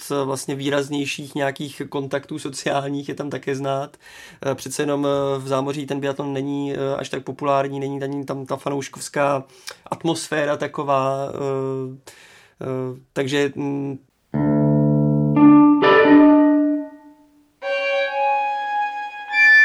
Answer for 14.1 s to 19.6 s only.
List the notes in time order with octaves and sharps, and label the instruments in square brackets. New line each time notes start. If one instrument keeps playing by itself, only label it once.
[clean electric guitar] D2
D4
G4 A4 B4 D5 D#5
D4 D#5
[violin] C#5 G5
G#5
A6 D7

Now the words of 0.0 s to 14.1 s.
e, vlastně výraznějších nějakých kontaktů sociálních je tam také znát. Přece jenom v zámoří ten biatlon není až tak populární, není tam, tam ta fanouškovská atmosféra taková, takže